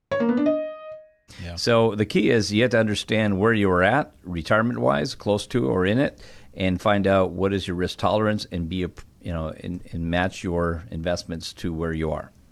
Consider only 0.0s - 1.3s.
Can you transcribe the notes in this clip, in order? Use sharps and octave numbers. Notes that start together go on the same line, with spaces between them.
C#5
A#3
B3
D4
D#5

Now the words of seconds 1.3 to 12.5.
Yeah. So the key is you have to understand where you are at retirement wise, close to or in it, and find out what is your risk tolerance and be a, you know and, and match your investments to where you are.